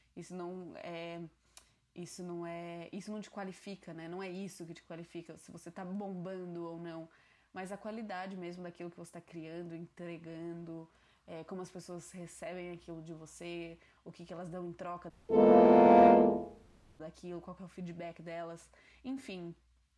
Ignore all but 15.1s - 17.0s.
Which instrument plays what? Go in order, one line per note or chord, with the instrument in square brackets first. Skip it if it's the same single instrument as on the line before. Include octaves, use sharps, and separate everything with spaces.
[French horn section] E2 G#3 A#3 B3 F4 A4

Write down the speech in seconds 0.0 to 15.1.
Isso não é isso não é isso não te qualifica, né? Não é isso que te qualifica se você tá bombando ou não, mas a qualidade mesmo daquilo que você está criando, entregando, é, como as pessoas recebem aquilo de você, o que, que elas dão em troca